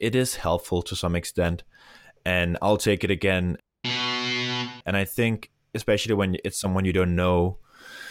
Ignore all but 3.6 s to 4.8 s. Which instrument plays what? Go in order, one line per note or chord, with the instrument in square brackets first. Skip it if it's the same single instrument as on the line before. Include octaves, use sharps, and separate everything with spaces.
[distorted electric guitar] B2 B3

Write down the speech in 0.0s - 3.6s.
it is helpful to some extent and I'll take it again.